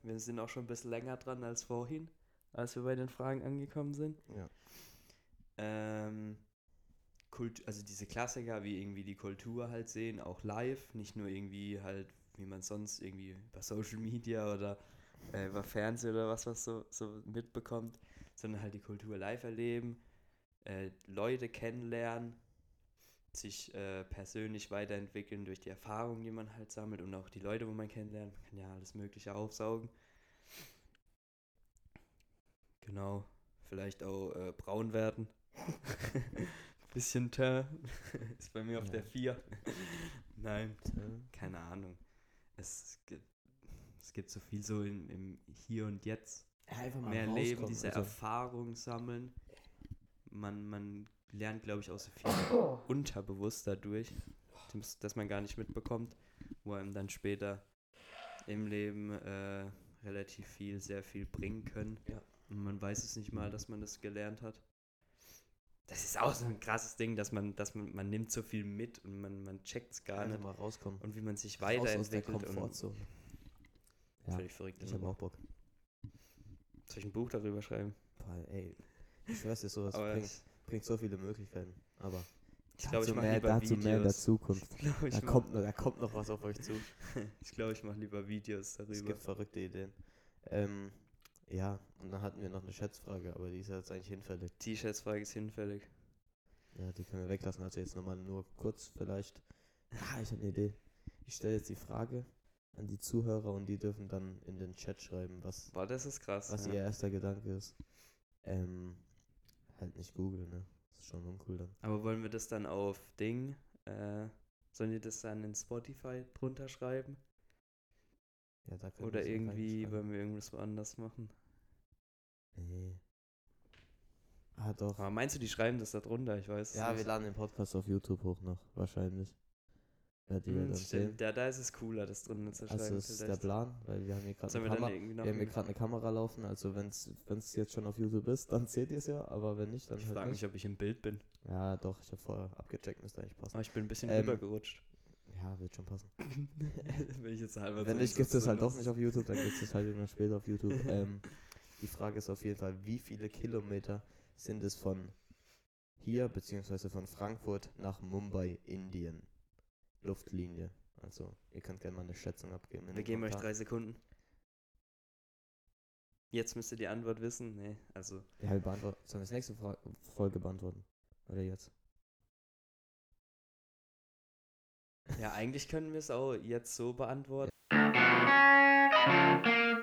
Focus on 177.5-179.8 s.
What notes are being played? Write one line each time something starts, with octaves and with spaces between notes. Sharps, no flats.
D2
B2 F3
C#4
D#5 B5
C#3 F3
A#3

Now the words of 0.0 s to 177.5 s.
Wir sind auch schon ein bisschen länger dran als vorhin, als wir bei den Fragen angekommen sind. Ja. Ähm, Kult, also diese Klassiker, wie irgendwie die Kultur halt sehen, auch live, nicht nur irgendwie halt, wie man sonst irgendwie bei Social Media oder äh, über Fernsehen oder was, was so, so mitbekommt, sondern halt die Kultur live erleben, äh, Leute kennenlernen, sich äh, persönlich weiterentwickeln durch die Erfahrungen, die man halt sammelt und auch die Leute, wo man kennenlernt. Man kann ja alles Mögliche aufsaugen. Genau. Vielleicht auch äh, braun werden. Bisschen Teint. Ist bei mir auf Ja. der 4. Nein, keine Ahnung. Es gibt, es gibt so viel so im, im Hier und Jetzt. Einfach Mehr Leben, diese also, Erfahrung sammeln. Man, man lernt, glaube ich, auch so viel unterbewusst dadurch, das- dass man gar nicht mitbekommt, wo einem dann später im Leben äh, relativ viel, sehr viel bringen können. Ja. Und man weiß es nicht mal, dass man das gelernt hat. Das ist auch so ein krasses Ding, dass man, dass man, man nimmt so viel mit und man, man checkt es gar Einfach nicht. mal rauskommen. Und wie man sich Raus aus der weiterentwickelt. und Komfortzone. Ja, Völlig verrückt. ich habe auch Bock. Soll ich ein Buch darüber schreiben? Boah, ey, ich schwör's dir, sowas bringt, bringt so viele Möglichkeiten. Aber ich glaube, ich dazu mache mehr, lieber dazu mehr in der Videos. Zukunft. Glaube, ich Da mache kommt, noch- da kommt noch was auf euch zu. ich, glaub, ich mach lieber Videos Es darüber. gibt verrückte Ideen. Ähm, ja, und dann hatten wir noch eine Schätzfrage, aber die ist jetzt eigentlich hinfällig. T-Shirts-Frage ist hinfällig. Ja, die können wir weglassen. Also jetzt nochmal nur kurz vielleicht. Ja, ich habe eine Idee. Ich stelle jetzt die Frage an die Zuhörer und die dürfen dann in den Chat schreiben, was, Boah, das ist krass. was ja. ihr erster Gedanke ist. Ähm, halt nicht googeln, ne? Das ist schon uncool dann. Aber wollen wir das dann auf Ding? Äh, sollen die das dann in Spotify drunter schreiben? Ja, da können Oder irgendwie wollen wir irgendwas woanders machen? Nee. Ah, doch. Aber meinst du, die schreiben das da drunter? Ich weiß es Ja, wir laden den Podcast auf YouTube hoch noch, wahrscheinlich. Werdet ihr Hm, dann stimmt. sehen. Da, da ist es cooler, das drunter zu schreiben. Also das ist der. Plan, weil wir haben hier gerade eine, Kamera- wir haben hier eine Kamera laufen, also wenn es jetzt schon auf YouTube ist, dann seht ihr es ja, aber wenn nicht, dann Ich halt frage nicht. mich, ob ich im Bild bin. Ja, doch, ich habe vorher abgecheckt, müsste eigentlich passen. Aber ich bin ein bisschen Ähm, rübergerutscht. Ja, wird schon passen. Wenn ich jetzt halber wenn nicht, gibt es halt doch nicht auf YouTube, dann gibt es halt immer später auf YouTube. ähm, die Frage ist auf jeden Fall, wie viele Kilometer sind es von hier, beziehungsweise von Frankfurt nach Mumbai, Indien? Luftlinie. Also, ihr könnt gerne mal eine Schätzung abgeben. Wir geben euch Kommentaren. drei Sekunden. Jetzt müsst ihr die Antwort wissen. Nee, also. Ja, wir beantworten. Sollen wir das nächste Fra Folge beantworten? Oder jetzt? Ja, eigentlich können wir es auch jetzt so beantworten.